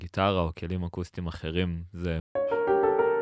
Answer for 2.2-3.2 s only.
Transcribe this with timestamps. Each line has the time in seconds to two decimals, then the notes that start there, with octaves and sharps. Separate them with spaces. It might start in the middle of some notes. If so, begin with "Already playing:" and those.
2.35 C#5
2.51 A#4
2.67 G4
2.83 A4
2.99 A#4